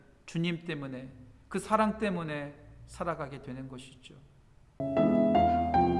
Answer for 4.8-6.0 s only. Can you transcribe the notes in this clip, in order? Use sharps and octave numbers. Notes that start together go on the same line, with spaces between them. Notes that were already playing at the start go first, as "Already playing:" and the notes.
Already playing: C#3 E5
E3 G#3 B3 D4 E5
E2 F5
C3 F3 G5